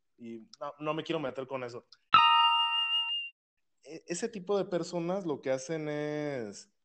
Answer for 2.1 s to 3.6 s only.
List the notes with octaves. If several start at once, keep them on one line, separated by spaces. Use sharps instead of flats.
A#5 D#6 E6 F7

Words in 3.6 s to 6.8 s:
E, ese tipo de personas lo que hacen es,